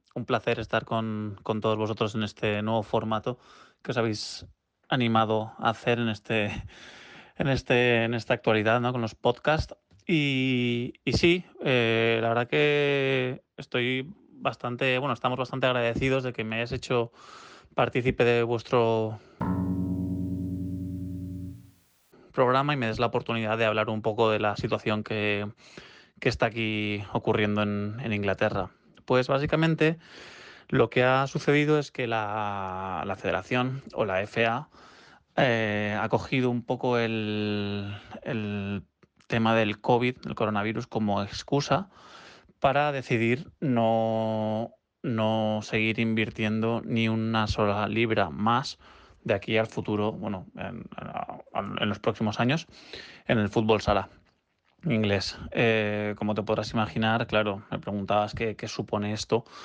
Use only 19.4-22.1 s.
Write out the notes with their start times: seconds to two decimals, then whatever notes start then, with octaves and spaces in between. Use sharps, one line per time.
19.41 A#1 F#2